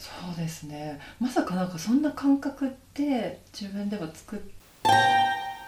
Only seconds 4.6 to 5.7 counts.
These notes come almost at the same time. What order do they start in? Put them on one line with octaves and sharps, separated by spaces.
A5 G5 A#5